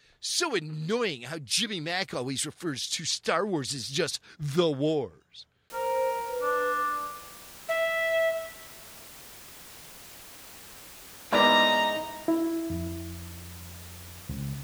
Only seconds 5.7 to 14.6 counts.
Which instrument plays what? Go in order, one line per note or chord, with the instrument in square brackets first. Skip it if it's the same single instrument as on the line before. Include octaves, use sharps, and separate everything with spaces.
[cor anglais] A#4 [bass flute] C5
[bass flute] B4
[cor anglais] D4
[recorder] E5
[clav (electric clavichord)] G#2 E4 [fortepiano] B3 D5 D6 [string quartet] D#4 [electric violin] A#5
[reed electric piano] E4
F2
C#2